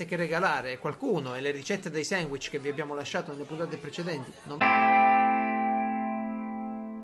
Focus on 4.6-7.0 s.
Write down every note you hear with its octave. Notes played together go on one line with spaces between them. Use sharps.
A3 C4 E4 G4